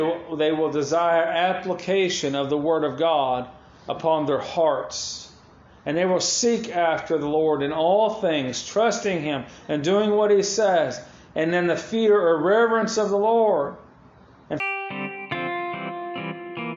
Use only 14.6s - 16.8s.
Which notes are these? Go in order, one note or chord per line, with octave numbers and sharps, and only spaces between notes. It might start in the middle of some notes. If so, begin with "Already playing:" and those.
Already playing: G4
D3 G3 C4
D3 F3 C4 F4
E3 G3 C4
E3 G3 C4
E3 A#3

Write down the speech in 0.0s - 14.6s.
will, they will desire application of the Word of God upon their hearts and they will seek after the Lord in all things, trusting Him and doing what He says. And then the fear or reverence of the Lord and